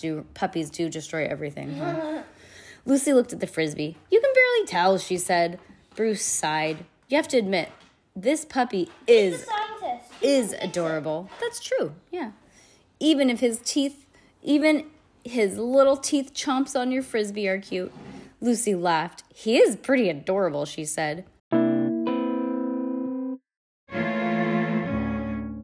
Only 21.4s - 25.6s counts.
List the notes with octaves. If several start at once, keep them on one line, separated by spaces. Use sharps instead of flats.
C3 A#3 D4 E4
C4 B4
E3 A3 A#3 F4 C#5
D2 A2 C#4